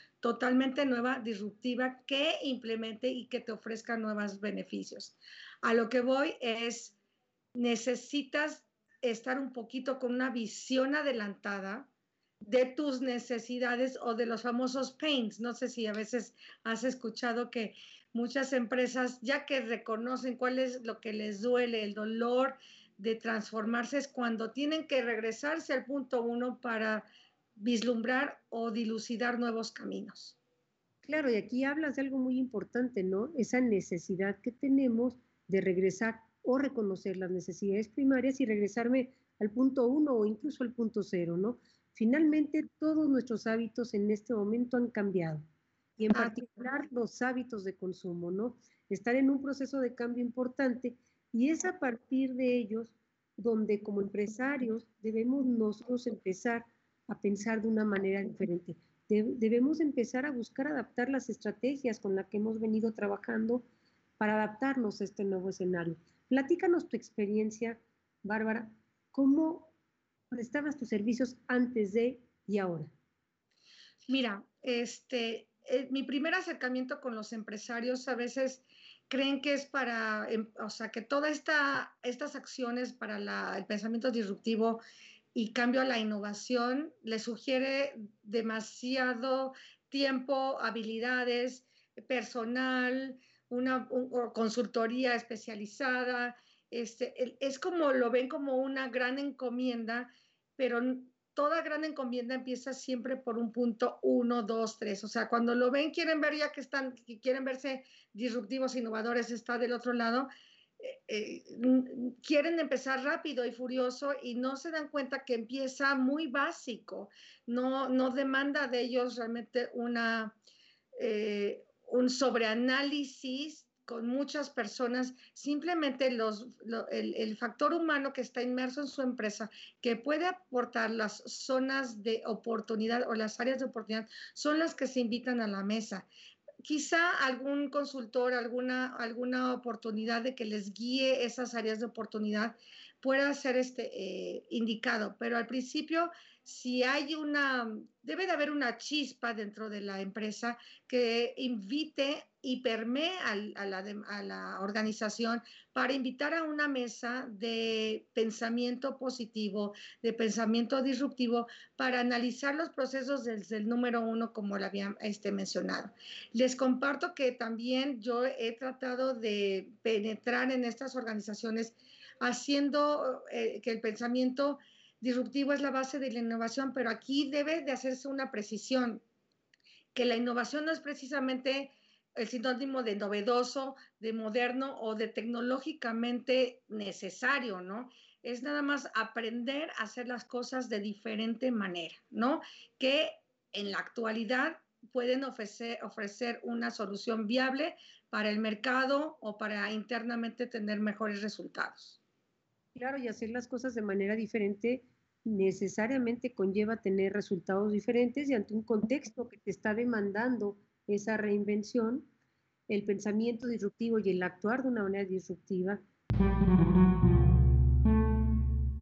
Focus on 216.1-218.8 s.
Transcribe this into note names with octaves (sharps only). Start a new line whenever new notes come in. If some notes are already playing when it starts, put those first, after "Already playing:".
Already playing: A#1 G#2
G3
G3
F#3
E3
F3
F#3
C#2 B2 F3
A3